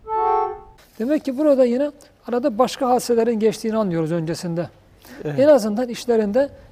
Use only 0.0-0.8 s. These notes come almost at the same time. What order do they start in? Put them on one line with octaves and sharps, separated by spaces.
A4 A5 F#4 G#4 G5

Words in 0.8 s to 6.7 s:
Demek ki burada yine arada başka hadiselerin geçtiğini anlıyoruz öncesinde. Evet. En azından işlerinde